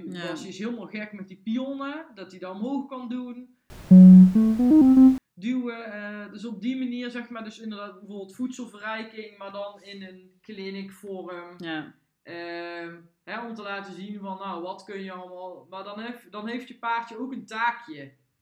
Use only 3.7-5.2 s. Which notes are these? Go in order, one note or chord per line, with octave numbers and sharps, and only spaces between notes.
F#3
A3
B3
D#4
C4
C4